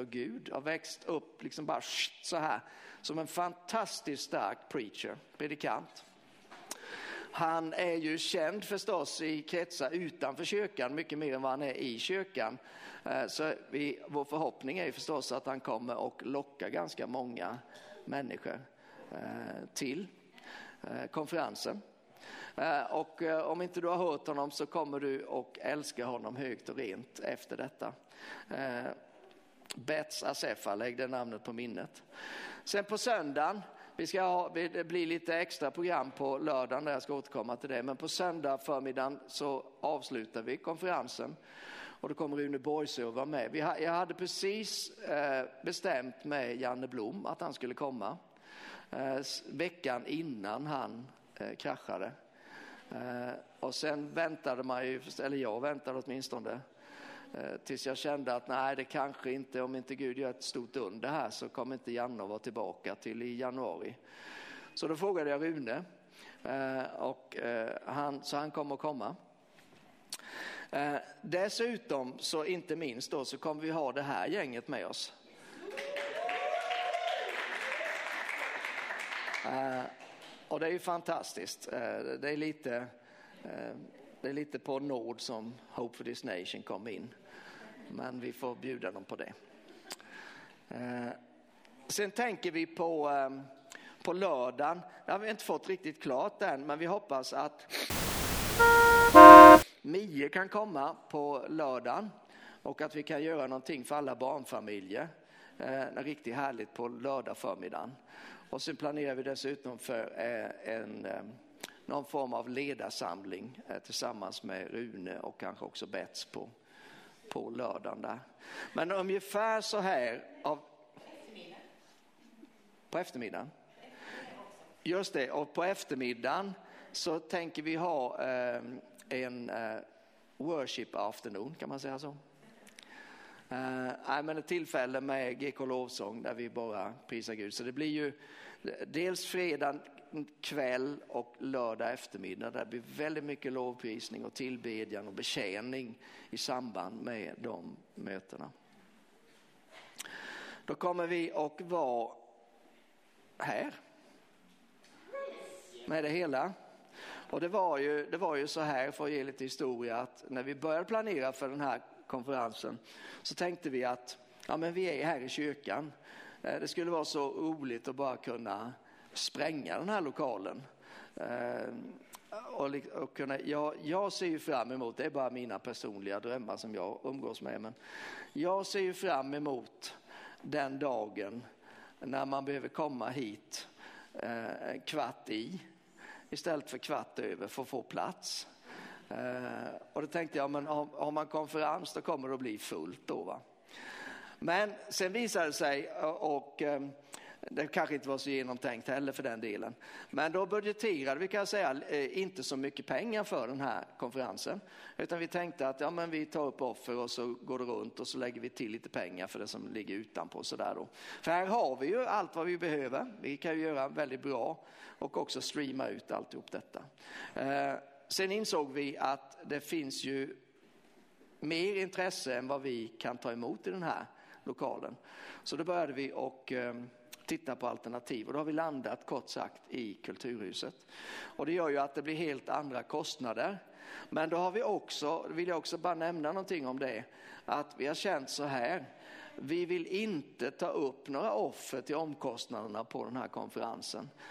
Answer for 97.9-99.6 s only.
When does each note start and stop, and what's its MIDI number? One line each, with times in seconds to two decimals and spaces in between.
98.59 99.08 70
99.15 99.55 63
99.15 99.55 65
99.15 99.55 72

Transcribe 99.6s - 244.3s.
Mie kan komma på lördagen och att vi kan göra någonting för alla barnfamiljer. Eh, riktigt härligt på lördag förmiddagen. Och sen planerar vi dessutom för eh, en, eh, någon form av ledarsamling eh, tillsammans med Rune och kanske också Bets på, på lördagen där. Men ungefär så här av... På eftermiddagen? Just det, och på eftermiddagen så tänker vi ha eh, en eh, worship afternoon, kan man säga så? Eh, men ett tillfälle med GK Lovsång där vi bara prisar Gud. Så det blir ju dels fredag kväll och lördag eftermiddag. Där det blir väldigt mycket lovprisning och tillbedjan och betjäning i samband med de mötena. Då kommer vi att vara här med det hela. Och det var, ju, det var ju så här, för att ge lite historia, att när vi började planera för den här konferensen så tänkte vi att ja, men vi är här i kyrkan. Eh, det skulle vara så roligt att bara kunna spränga den här lokalen. Eh, och, och kunna, jag, jag ser ju fram emot, det är bara mina personliga drömmar som jag umgås med, men jag ser ju fram emot den dagen när man behöver komma hit eh, kvart i istället för kvart över för att få plats. Eh, och då tänkte jag, men har, har man konferens då kommer det att bli fullt då. Va? Men sen visade det sig, och, och eh, det kanske inte var så genomtänkt heller för den delen. Men då budgeterade vi kan jag säga eh, inte så mycket pengar för den här konferensen. Utan vi tänkte att ja, men vi tar upp offer och så går det runt och så lägger vi till lite pengar för det som ligger utanpå. Sådär då. För här har vi ju allt vad vi behöver. Vi kan ju göra väldigt bra och också streama ut alltihop detta. Eh, sen insåg vi att det finns ju mer intresse än vad vi kan ta emot i den här lokalen. Så då började vi och eh, titta på alternativ och då har vi landat kort sagt i Kulturhuset. Och det gör ju att det blir helt andra kostnader. Men då har vi också, vill jag också bara nämna någonting om det, att vi har känt så här. Vi vill inte ta upp några offer till omkostnaderna på den här konferensen,